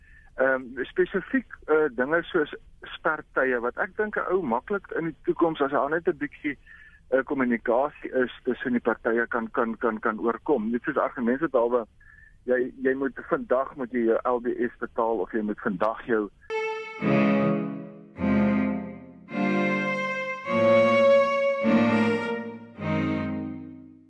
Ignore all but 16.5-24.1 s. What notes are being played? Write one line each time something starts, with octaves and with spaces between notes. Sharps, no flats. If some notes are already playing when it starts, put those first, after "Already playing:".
Already playing: A4
C#3 E3 G#3
E2 C3 F3 G#3
D3 G3 A#3 D4 F4 C5
A2 F3 A#3 C#5
A2 F3 A#3 D4
A#4
F#2 D#3 G#3 C4 D#4